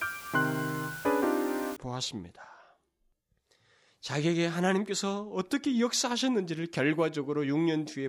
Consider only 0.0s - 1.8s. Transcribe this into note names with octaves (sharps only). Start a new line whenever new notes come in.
D6 F6 G6 D7
C3 D#3 C6 F#6
C#4 D4 G#4 B4 D5
C4 D4 D#4 F4 G4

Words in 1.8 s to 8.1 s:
보았습니다. 자기에게 하나님께서 어떻게 역사하셨는지를 결과적으로 6년 뒤에